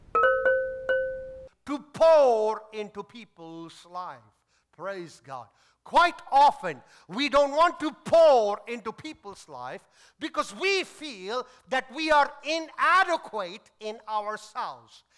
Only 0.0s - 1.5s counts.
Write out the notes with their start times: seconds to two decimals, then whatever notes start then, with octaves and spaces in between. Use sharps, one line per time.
0.15 A#4
0.23 C5
0.45 C5
0.89 C5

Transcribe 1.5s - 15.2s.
to pour into people's life? Praise God. Quite often, we don't want to pour into people's life because we feel that we are inadequate in ourselves.